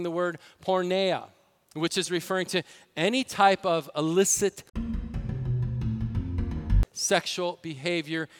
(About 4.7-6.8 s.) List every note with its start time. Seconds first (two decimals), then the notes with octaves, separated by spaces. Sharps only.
4.75 A#3
4.94 B3
5.14 C#3
5.29 C3
5.45 B2
5.62 D2
5.81 A2
6.00 A#3
6.15 F2
6.38 A#3
6.51 D#2
6.70 F#1